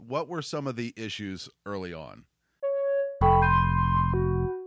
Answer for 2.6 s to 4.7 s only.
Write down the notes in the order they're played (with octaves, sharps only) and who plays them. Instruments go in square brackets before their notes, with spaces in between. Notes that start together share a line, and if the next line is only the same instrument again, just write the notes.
[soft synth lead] C#5
[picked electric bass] F1 [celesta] A4 G5 C#6 [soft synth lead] B5
[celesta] B5 G6 D#7 [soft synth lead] C6
[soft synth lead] F#4